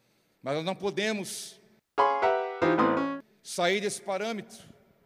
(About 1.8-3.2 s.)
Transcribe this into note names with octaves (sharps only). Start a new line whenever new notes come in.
G#4 C#5 F5 G#5 B5 C6
G4 B4 E5 F#5 A#5
E3 D#4 F4 G4 C5
A1 E3 B3 C4 C6 D#6
C#4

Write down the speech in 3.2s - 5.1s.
sair desse parâmetro.